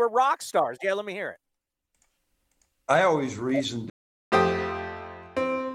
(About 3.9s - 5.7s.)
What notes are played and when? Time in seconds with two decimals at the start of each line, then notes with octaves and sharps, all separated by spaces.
4.32 F2 A3 G4 C5 G5 D#6
5.37 C4